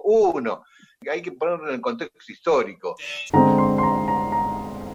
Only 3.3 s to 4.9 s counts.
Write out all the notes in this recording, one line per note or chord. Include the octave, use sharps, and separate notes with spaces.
D3 G#3 C4 A#5
C6
C6
A#5
A#5
A#5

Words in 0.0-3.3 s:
Uno, hay que ponerlo en el contexto histórico.